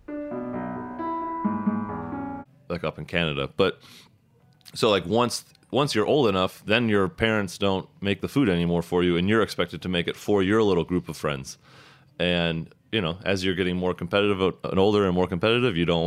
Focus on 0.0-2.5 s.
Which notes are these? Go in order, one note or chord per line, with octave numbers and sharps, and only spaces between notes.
D4
B2
B1
B1
E4
E4
G#2
G#2
E2
C#4